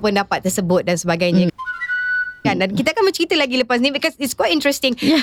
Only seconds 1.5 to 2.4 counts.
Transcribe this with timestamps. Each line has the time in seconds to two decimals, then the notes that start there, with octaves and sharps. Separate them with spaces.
1.58 C6
1.65 F#6
1.73 F6
1.80 B6
1.88 F#6